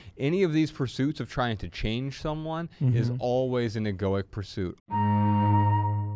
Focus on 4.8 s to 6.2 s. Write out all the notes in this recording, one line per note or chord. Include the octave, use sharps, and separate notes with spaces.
G#2 A#5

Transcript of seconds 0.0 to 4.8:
Any of these pursuits of trying to change someone is mm-hmm. always an egoic pursuit.